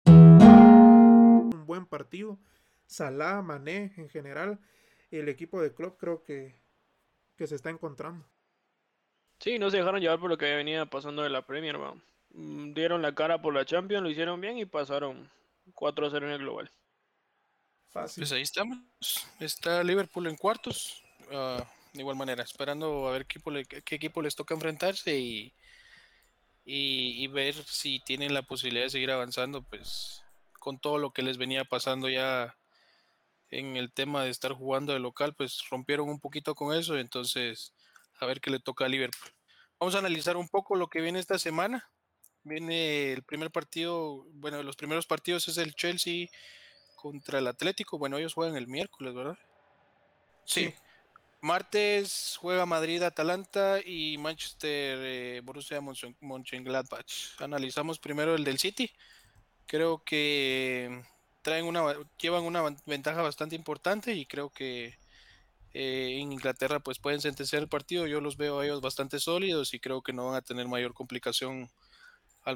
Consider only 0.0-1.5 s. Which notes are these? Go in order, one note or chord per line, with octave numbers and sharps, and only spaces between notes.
E2 E3
G#3 A#3 F4 G#4 A#4 G5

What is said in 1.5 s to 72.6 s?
un buen partido. Salah, Mané en general, el equipo de club creo que, que se está encontrando. Sí, no se dejaron llevar por lo que venía pasando de la Premier, mm, Dieron la cara por la Champions, lo hicieron bien y pasaron 4 a 0 en el global. Pues ahí estamos. Está Liverpool en cuartos. Ah, de igual manera, esperando a ver qué equipo, qué equipo les toca enfrentarse y, y, ver si tienen la posibilidad de seguir avanzando, pues con todo lo que les venía pasando ya en el tema de estar jugando de local, pues rompieron un poquito con eso, entonces a ver qué le toca a Liverpool. Vamos a analizar un poco lo que viene esta semana. Viene el primer partido, bueno, los primeros partidos es el Chelsea contra el Atlético. Bueno, ellos juegan el miércoles, ¿verdad? sí. Martes juega Madrid, Atalanta y Manchester eh, Borussia Mönchengladbach. Analizamos primero el del City. Creo que traen una llevan una ventaja bastante importante y creo que eh, en Inglaterra pues pueden sentenciar el partido. Yo los veo a ellos bastante sólidos y creo que no van a tener mayor complicación al